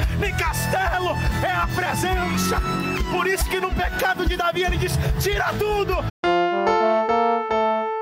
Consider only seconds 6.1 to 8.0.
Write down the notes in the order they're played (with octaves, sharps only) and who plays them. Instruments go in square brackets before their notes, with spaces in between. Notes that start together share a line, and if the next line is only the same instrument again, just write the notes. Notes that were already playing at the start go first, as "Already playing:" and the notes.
[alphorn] F3 [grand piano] F4
[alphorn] G3
[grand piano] A4
[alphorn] A3
[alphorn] A#3 [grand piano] A4
[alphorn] A3 [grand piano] A4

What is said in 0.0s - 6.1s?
nem castelo, é a presença. Por isso que no pecado de Davi ele diz: tira tudo,